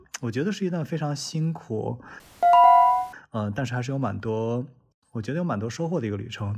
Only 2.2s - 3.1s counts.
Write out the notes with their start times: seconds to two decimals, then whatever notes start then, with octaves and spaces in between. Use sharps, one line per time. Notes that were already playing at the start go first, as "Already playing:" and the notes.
2.43 F5
2.53 B5
2.64 F#5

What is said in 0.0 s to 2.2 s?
我觉得是一段非常辛苦，